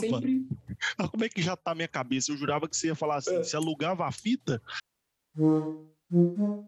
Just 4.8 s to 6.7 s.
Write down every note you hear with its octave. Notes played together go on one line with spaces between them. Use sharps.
D#3
F3
G#3